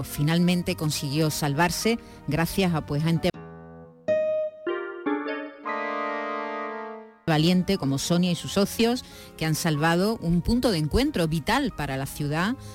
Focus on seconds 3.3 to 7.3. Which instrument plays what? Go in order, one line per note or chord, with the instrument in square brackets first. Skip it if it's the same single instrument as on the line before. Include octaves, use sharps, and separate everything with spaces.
[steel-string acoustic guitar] E2
D#5
[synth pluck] F4 G4 A#4
C#4 D4 G#4 A4
D4 A4 C#5 D#5
[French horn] A3 [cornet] A#3 [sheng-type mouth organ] D4 D#5 [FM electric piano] C6 D#6 B6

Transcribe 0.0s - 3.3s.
finalmente consiguió salvarse gracias a pues gente